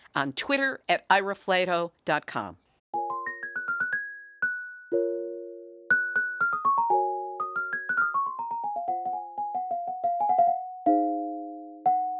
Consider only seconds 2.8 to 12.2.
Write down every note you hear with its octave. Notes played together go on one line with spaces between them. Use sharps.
F4 A#4 C#5 G#5
C6
A#6
G#6
F#6
F6
F#6
G#6
F#6
F4 A#4 C#5
F#6
F#6
F6
D#6
C#6
A#5
F#4 A#4 C#5 G#5
D#6
F6
G#6
F#6
F6
D#6
C#6
C6
A#5
A#5
G#5
F5
F4 C5 F#5
F#5
G#5
G#5
F#5
F5
F#5
F5
G#5
F#5
F5
F#5
D#4 G#4 C5 F5
F#5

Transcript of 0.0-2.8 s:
on Twitter at iraflato.com.